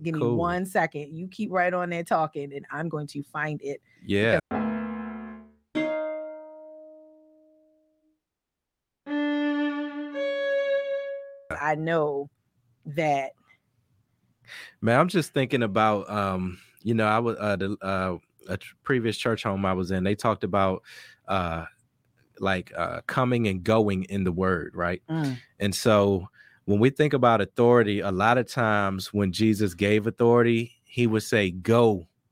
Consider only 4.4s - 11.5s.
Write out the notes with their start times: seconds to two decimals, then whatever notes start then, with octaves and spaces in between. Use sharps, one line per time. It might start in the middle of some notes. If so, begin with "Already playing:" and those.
4.51 D2 A#3 B3 E5 G#5
5.75 D#4 C#5 F5
9.08 D4
10.13 C#5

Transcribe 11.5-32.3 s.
because I know that. Man, I'm just thinking about um, you know, I was uh the uh a previous church home I was in, they talked about uh like uh coming and going in the word, right? Mm, And so when we think about authority, a lot of times when Jesus gave authority, he would say go.